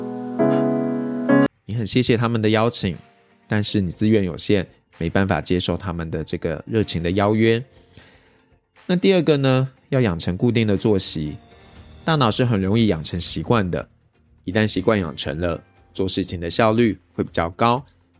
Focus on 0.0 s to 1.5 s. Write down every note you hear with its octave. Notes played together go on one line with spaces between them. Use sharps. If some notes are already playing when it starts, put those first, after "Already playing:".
Already playing: B2 G#3 B3
C#3 G#3 B3 E4
C#3 G#3 B3 C#4